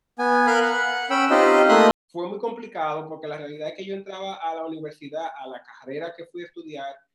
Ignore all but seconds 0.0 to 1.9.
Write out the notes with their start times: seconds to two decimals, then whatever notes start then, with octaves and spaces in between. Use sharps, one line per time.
0.19 B3 G#5
0.47 A#4 F5 B5 F#6
0.62 F#5
1.10 C#4 G5 B5 E6
1.30 C4 D#4 F4 G4 C5 D#5
1.69 A3 A#3 E5 C6 D#6 F#6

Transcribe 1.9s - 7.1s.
Fue muy complicado porque la realidad es que yo entraba a la universidad, a la carrera que fui a estudiar